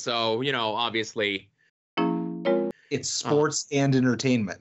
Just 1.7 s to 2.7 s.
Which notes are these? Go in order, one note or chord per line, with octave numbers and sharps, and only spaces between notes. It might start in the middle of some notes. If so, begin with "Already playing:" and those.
F3 A#3 C#4 E4 G#4
G#3 C4 F4 A#4 C#5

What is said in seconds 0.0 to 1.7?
So, you know, obviously.